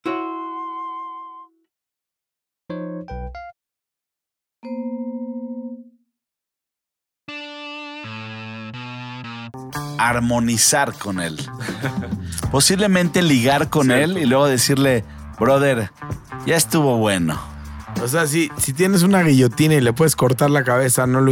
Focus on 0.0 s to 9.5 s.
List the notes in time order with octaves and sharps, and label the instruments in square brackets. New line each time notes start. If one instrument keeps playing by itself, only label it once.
[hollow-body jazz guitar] E4 F#4 C#5 [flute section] F#5 C6
[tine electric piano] F3 D#4 C5 C#5
B1 B4 G5
F5
[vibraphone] A#3 B3 C5
[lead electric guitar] D4
A2
B2
A#2